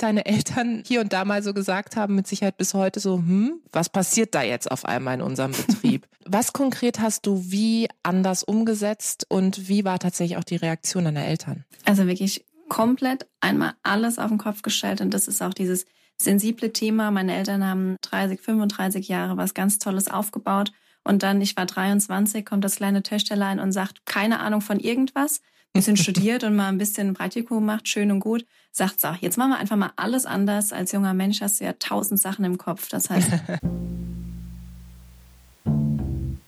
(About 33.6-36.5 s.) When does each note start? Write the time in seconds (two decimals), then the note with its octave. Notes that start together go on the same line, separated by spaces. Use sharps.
33.63 B1 F3
35.66 F1 F2 D3 A3
35.99 E1 C2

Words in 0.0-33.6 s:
deine Eltern hier und da mal so gesagt haben, mit Sicherheit bis heute so, hm, was passiert da jetzt auf einmal in unserem Betrieb? was konkret hast du wie anders umgesetzt und wie war tatsächlich auch die Reaktion deiner Eltern? Also wirklich komplett einmal alles auf den Kopf gestellt und das ist auch dieses sensible Thema. Meine Eltern haben 30, 35 Jahre was ganz Tolles aufgebaut. Und dann, ich war 23, kommt das kleine Töchterlein und sagt, keine Ahnung von irgendwas, bisschen studiert und mal ein bisschen Praktikum macht, schön und gut, sagt so, jetzt machen wir einfach mal alles anders. Als junger Mensch hast du ja tausend Sachen im Kopf. Das heißt,